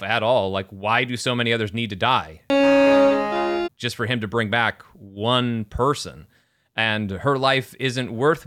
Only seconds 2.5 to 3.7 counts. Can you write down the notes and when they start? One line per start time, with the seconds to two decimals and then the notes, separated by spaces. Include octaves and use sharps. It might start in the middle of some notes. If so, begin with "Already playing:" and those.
Already playing: C#4
2.62 D#3
2.86 G#3
3.09 G#3
3.32 C#3 F4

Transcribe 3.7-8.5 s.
just for him to bring back one person? And her life isn't worth